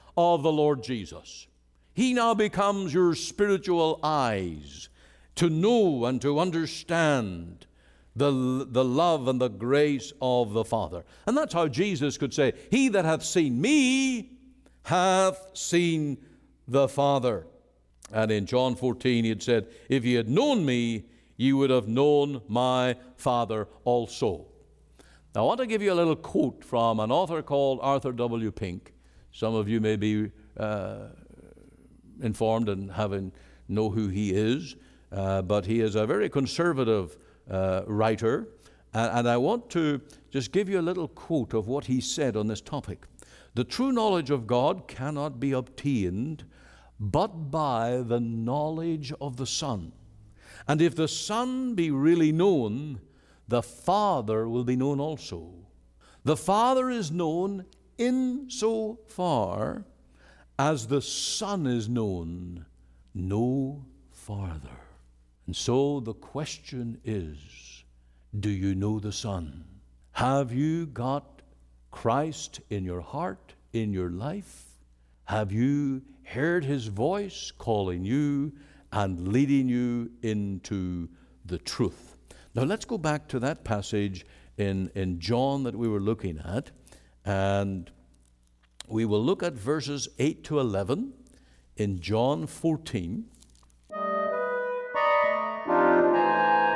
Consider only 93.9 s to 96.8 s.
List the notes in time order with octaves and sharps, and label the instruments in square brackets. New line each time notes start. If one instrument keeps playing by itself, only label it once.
[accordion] G3 A3 D#5
B4
D5 D#5 A#5 B5 C#6
A3
F3 C4 D4 D#4 F4 G4
E3 A3 C5 G#5 A#5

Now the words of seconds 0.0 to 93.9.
of the Lord Jesus. He now becomes your spiritual eyes to know and to understand the, the love and the grace of the Father. And that's how Jesus could say, He that hath seen me hath seen the Father. And in John 14, he had said, If ye had known me, ye would have known my Father also. Now, I want to give you a little quote from an author called Arthur W. Pink. Some of you may be uh, informed and having know who he is, uh, but he is a very conservative uh, writer. And, and I want to just give you a little quote of what he said on this topic. The true knowledge of God cannot be obtained but by the knowledge of the Son. And if the Son be really known, the Father will be known also. The Father is known in so far as the Son is known no farther. And so the question is do you know the Son? Have you got Christ in your heart, in your life? Have you heard his voice calling you and leading you into the truth? Now let's go back to that passage in, in John that we were looking at, and we will look at verses 8 to 11 in John 14,